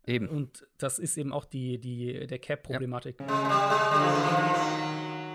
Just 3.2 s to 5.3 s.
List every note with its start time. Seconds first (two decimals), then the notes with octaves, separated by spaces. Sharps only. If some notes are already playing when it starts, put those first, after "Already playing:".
Already playing: C#3
3.28 G#3
3.45 G#3
3.49 G3
3.70 G#3
3.91 D3 G3
4.00 F3
4.07 F#3
4.15 E3
4.23 D#3 F3
4.38 F3
4.54 F#3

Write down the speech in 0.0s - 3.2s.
Eben. Und das ist eben auch die, die, der Cap-Problematik ja.